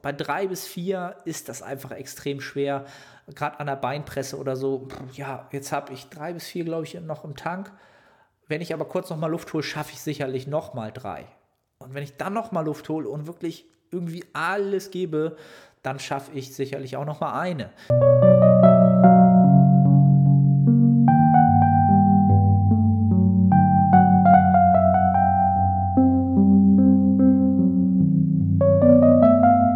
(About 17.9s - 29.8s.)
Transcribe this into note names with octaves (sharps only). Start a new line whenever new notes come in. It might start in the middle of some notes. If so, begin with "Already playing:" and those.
Already playing: B2 D5
C#5
F#3 D5
D#5
F#3 E5
F#3 F5
C#3
C#3
C#3
A#3
D#3 G5
F#5
G2
G5
G3
G2
A3
F#3
D3 G5
F#3 F#5
F5
F#2 F#5
F5
F#2 E5
F#5
F#2 G5
F#2
C4
G3
C4
C4
F#3
D#3
G2
C#5
B3 D5
D#5
A3 E5
F5